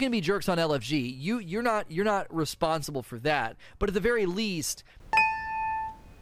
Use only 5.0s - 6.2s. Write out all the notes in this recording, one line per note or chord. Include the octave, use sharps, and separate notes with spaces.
A5 D#7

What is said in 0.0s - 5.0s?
can be jerks on LFG. You you're not you're not responsible for that. But at the very least,